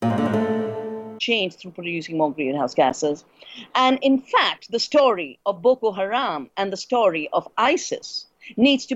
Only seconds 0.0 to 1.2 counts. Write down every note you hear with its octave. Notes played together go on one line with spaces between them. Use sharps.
A#2
G#2
D3
G#2
A3